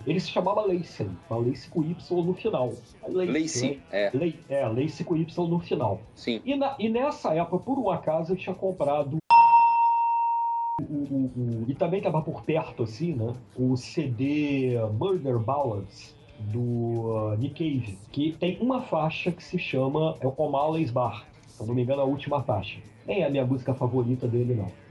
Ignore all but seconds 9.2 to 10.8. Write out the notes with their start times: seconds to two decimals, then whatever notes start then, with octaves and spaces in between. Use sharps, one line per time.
9.30 A#5